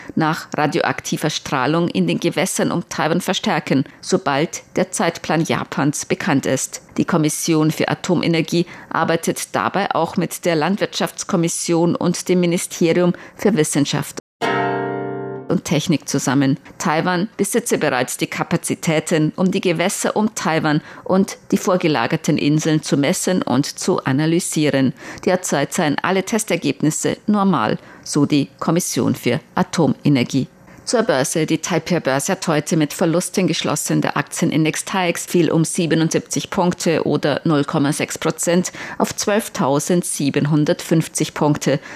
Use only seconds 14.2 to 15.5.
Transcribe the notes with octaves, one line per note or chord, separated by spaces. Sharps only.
G2 C3 A3 A#3 D4